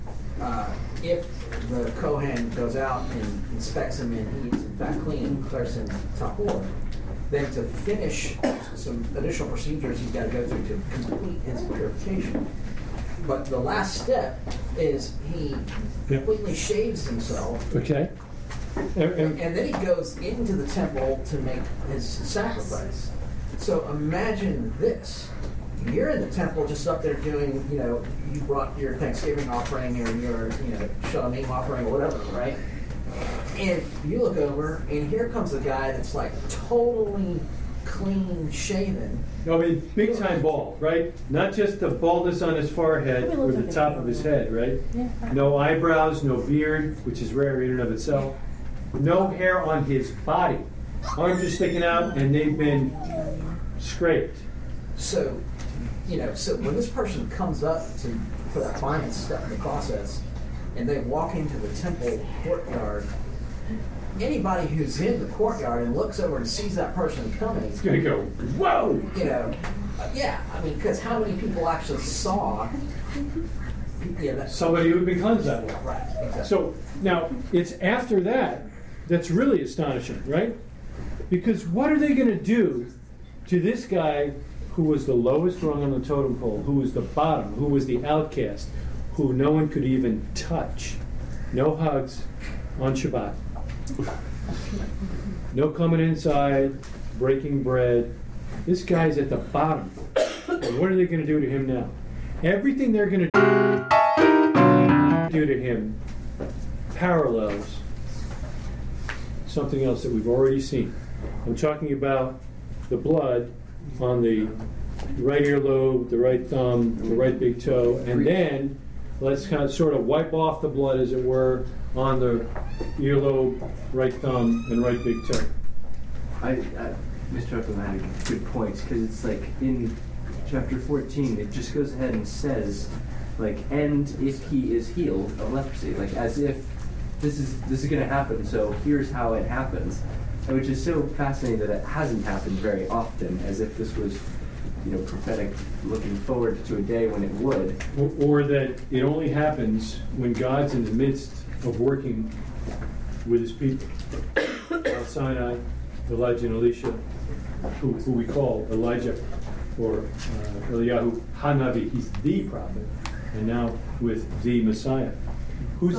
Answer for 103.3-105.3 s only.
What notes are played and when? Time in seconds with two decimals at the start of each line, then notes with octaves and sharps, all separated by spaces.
103.34 C3 G#3 F#4 G4 F6
103.91 D#5 E5 G#5 A5 C#6
104.17 D#4 E4 G4 A#4
104.55 B2 D3 F#3 F4 C6
104.89 F2 D3
105.10 E3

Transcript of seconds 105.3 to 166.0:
do to him parallels something else that we've already seen. I'm talking about the blood on the right earlobe, the right thumb, the right big toe, and then let's kind of sort of wipe off the blood, as it were, on the earlobe, right thumb, and right big toe. I, I Mr. Upton had good points because it's like in chapter 14, it just goes ahead and says, like, and if he is healed of leprosy, like as if this is this is going to happen. So here's how it happens, which is so fascinating that it hasn't happened very often, as if this was, you know, prophetic, looking forward to a day when it would. Or, or that it only happens when God's in the midst of working with his people. Mount Sinai, Elijah and Elisha, who, who we call Elijah or uh, Eliyahu Hanavi, he's the prophet, and now with the Messiah. Who's